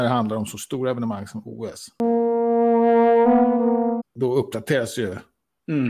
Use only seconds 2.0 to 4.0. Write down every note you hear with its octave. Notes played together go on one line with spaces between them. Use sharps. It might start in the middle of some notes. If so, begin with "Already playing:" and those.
Already playing: A#3
B3
A#3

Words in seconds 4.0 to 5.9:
Då uppdateras ju mm.